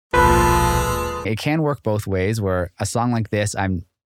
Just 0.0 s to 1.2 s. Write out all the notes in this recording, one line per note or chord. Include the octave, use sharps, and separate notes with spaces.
D#1 B1 A#2 F3 G#3 A4 B4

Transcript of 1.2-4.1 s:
It can work both ways where a song like this, I'm